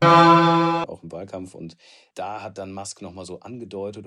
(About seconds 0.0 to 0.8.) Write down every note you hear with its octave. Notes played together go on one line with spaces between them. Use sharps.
E3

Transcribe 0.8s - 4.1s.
auch im Wahlkampf. Und da hat dann Musk nochmal so angedeutet